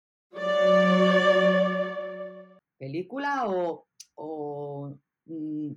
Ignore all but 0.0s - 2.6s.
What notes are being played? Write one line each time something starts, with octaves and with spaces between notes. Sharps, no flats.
F#3 C#5 D5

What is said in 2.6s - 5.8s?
película o, mm,